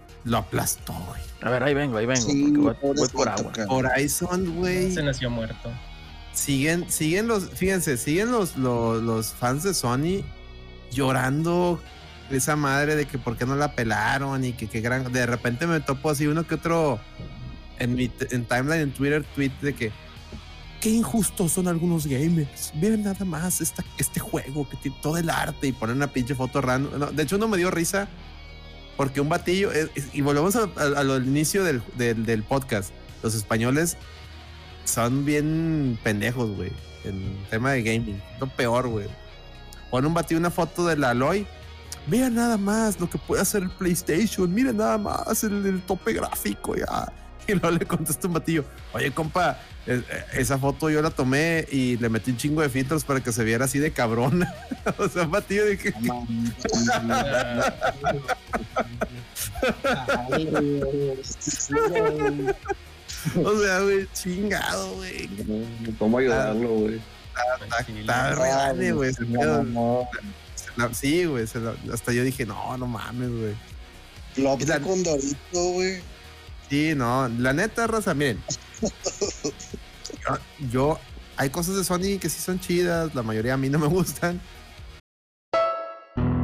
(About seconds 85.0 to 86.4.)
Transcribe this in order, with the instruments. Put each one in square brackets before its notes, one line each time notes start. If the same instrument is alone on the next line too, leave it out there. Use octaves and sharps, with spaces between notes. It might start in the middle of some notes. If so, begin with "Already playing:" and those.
[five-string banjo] C#5 E5
[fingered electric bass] B1 E2 B2